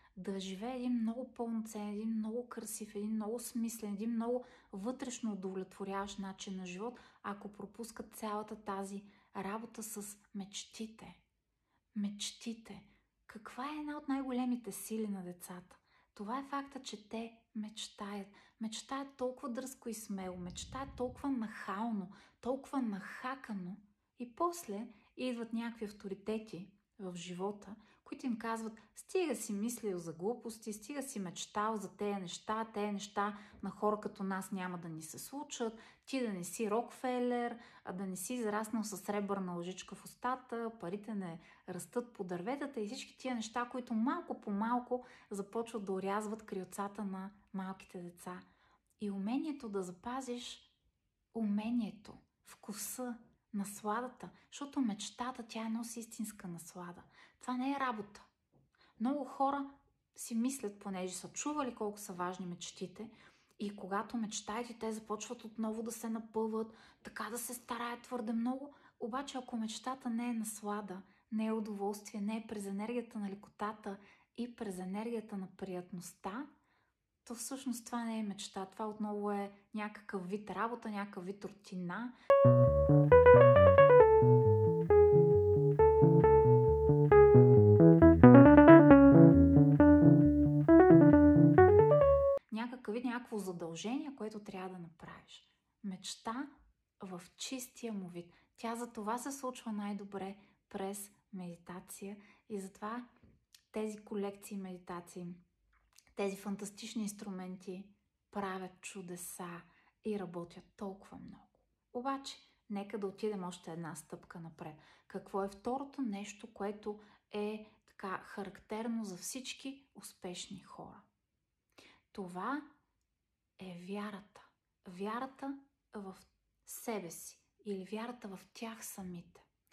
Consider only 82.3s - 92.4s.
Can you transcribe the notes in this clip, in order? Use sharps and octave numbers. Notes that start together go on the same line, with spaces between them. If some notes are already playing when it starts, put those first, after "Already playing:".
Already playing: C#5
B2
D2
D3
E2 B4
B4
B2 D5
C#5
F#2 D5
C#5
D3 C#5
B4
C#2 A4
B2
G#2
E3
E2 G#4
C#3 E3
F#2
D3
D2 A4
C#3 E3
C#2 A4
B2
D2
D3
C#2 G#4
B2
G#2
E3
E2 E4
B2 B3
C#4
D2 D4
D4
D3 E4
D4
C#2 C#4
C#3 E3
E2
D3
E2 D4
C#3 E3
D2
D3
C#2 E4
F#4
C#3 E3 E4
D4
E2 D4
C#3 E3
F#2 F#4
G#4
D3 A4
D5
D2 C#5